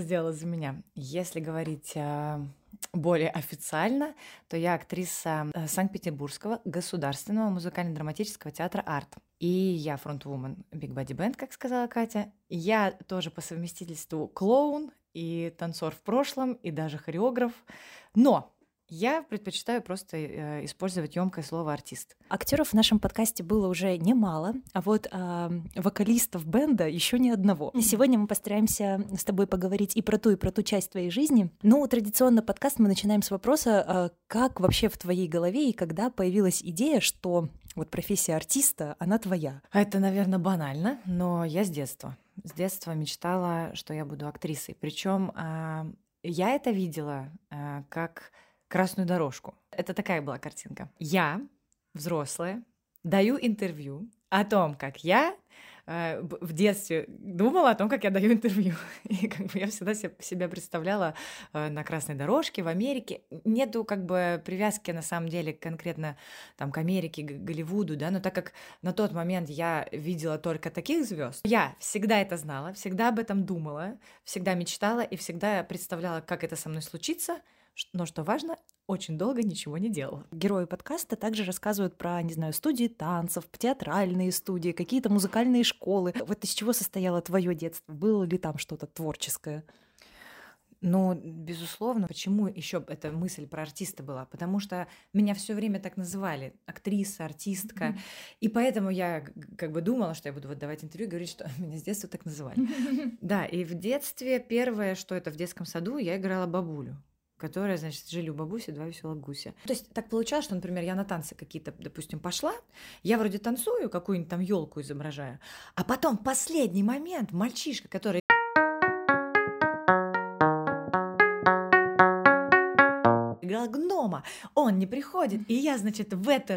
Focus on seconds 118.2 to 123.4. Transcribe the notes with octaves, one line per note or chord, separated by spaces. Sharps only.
A#4
D#4
F#4
C#4
G#4
D#4
F#3
A#4
D#3
C#4
F#3
G#4
F#3
F#4
F#3
C#4
F#4
C#4
A#2